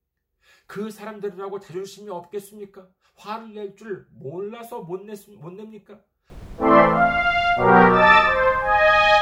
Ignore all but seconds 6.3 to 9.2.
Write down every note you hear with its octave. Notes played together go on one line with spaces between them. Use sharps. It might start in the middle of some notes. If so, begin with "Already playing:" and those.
E3 A3 C4 D5 E5 C6
F5
B2 F#3 G4 A#4
D#5 A5 D6 E6 A6
C5
D#5 G#5